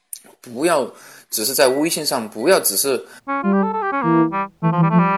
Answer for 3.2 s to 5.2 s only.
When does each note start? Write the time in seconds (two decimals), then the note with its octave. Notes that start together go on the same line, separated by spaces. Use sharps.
3.28 C#4
3.43 G3 F4
3.53 G4
3.63 A4
3.73 A4
3.82 G4
3.92 C#4
4.02 E3 A#3
4.32 G3
4.62 E3 A3
4.73 F3
4.78 E3
4.83 G3
4.91 F3 A3
4.99 G3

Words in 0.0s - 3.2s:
不要只是在微信上，不要只是